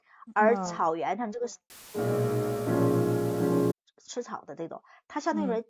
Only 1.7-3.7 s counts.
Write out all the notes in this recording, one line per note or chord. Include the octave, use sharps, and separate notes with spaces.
B1 A#2 G#3
B1 A#2 F3 G#3 C#4
B1 A#2 F3 G#3 C#4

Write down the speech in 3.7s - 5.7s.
吃草的这种，它相对来说。